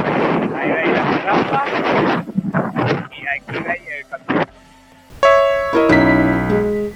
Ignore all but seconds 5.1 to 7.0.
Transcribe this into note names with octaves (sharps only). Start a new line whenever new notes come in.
C#5 E5
E4 A#4 D#5
B1 C#4 D#4 E4 B6
G#3